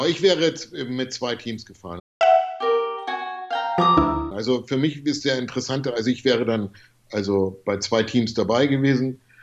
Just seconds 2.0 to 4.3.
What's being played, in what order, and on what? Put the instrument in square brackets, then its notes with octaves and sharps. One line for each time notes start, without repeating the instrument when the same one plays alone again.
[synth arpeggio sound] E5 F#5
[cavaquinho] G4 A#4
F#4 G#5
F5 G5 A#5
[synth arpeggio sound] F3 [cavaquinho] A#5 D6 D#6
[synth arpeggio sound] D2 E4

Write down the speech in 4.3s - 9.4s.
Also für mich ist der interessante, also ich wäre dann also bei zwei Teams dabei gewesen.